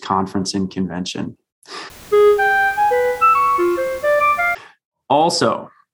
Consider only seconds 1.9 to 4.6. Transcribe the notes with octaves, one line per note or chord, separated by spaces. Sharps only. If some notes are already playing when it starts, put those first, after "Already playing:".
G#4
G5
G#5
B4
E6
C#6
F4
C5
D5
D6
F5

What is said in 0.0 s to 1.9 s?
conference and convention.